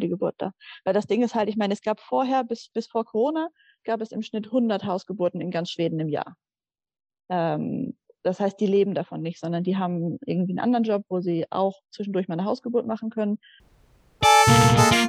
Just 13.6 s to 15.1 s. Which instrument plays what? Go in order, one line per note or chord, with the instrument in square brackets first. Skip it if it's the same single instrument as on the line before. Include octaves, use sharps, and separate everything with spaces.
[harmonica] A4 [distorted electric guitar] D5 [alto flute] G#5
[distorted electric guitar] C2 A#2 [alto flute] A#3
[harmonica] G#3 A4
[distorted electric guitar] A#3 [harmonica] F4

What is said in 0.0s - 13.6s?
die Geburt da. Weil das Ding ist halt, ich meine, es gab vorher, bis, bis vor Corona, gab es im Schnitt 100 Hausgeburten in ganz Schweden im Jahr. Ähm, das heißt, die leben davon nicht, sondern die haben irgendwie einen anderen Job, wo sie auch zwischendurch mal eine Hausgeburt machen können.